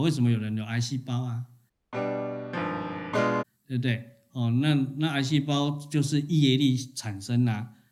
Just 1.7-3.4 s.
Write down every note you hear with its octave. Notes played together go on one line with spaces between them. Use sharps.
B2 G3 D4
G#1 G2 F3
B2 G#3 D4 F4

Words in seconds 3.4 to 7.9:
对不对？哦，那那癌细胞就是业力产生啊。